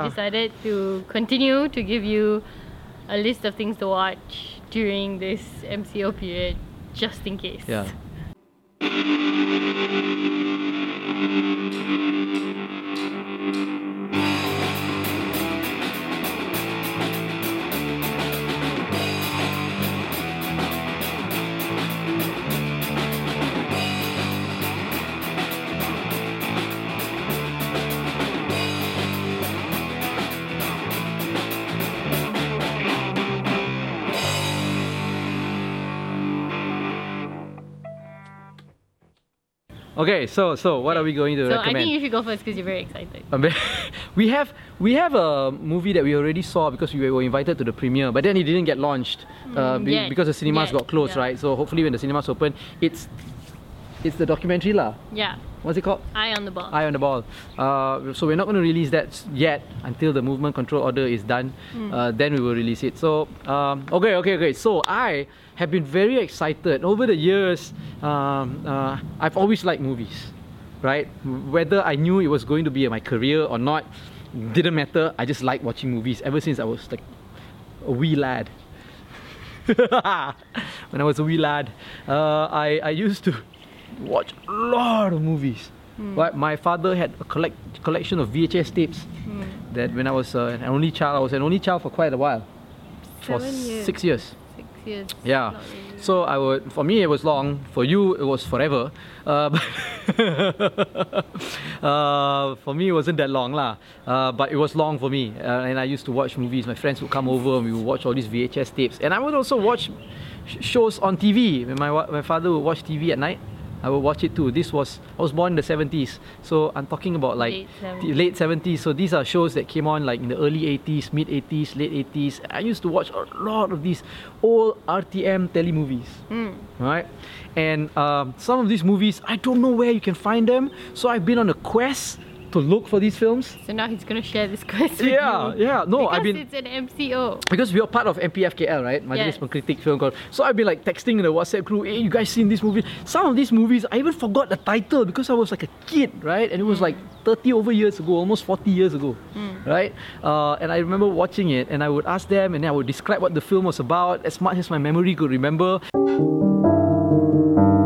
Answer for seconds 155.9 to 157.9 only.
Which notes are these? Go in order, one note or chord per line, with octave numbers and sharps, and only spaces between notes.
C#4 G4
D#3
G3
G2 E4
D#3
D#3
D#3
G2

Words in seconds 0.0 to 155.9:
we decided to continue to give you a list of things to watch during this MCO period, just in case. Yeah. Okay, so so what are we going to So I think you should go first because you're very excited. We have we have a movie that we already saw because we were invited to the premiere, but then it didn't get launched uh, Mm, be- because the cinemas Yet, got closed, yeah. right? So hopefully when the cinemas open, it's it's the documentary lah. Yeah, What's it called? eye on the ball. Eye on the ball. Uh, so we're not going to release that yet until the movement control order is done. Hmm. Uh, then we will release it. So um, okay, okay, okay. So I have been very excited over the years. Um, uh, I've always liked movies, right? Whether I knew it was going to be my career or not, didn't matter. I just like watching movies ever since I was like a wee lad. when I was a wee lad, uh, I, I used to watch a lot of movies. But my father had a collect, collection of VHS tapes that when I was uh, an only child, I was an only child for quite a while. For years. six years. Six years. Yeah. Really. So I would, for me it was long. For you it was forever. Uh, but uh, for me it wasn't that long lah. Uh, but it was long for me. Uh, and I used to watch movies. My friends would come over and we would watch all these VHS tapes. And I would also watch sh- shows on TV. My wa- my father would watch TV at night, I will watch it too. This was I was born in the 70s, so I'm talking about like Late the late 70s. So these are shows that came on like in the early 80s, mid 80s, late 80s. I used to watch a lot of these old RTM telemovies Mm. right? And um, some of these movies, I don't know where you can find them. So I've been on a quest to look for these films. So now he's gonna share this quest with Yeah, you. yeah. No, I've been it's an MCO. because we are part of MPFKL, right? Pengkritik Film Club. So I've been like texting in the WhatsApp group, hey, you guys seen this movie? Some of these movies, I even forgot the title because I was like a kid, right? And it was like 30 over years ago, almost 40 years ago, right? Uh, and I remember watching it and I would ask them and then I would describe what the film was about as much as my memory could remember.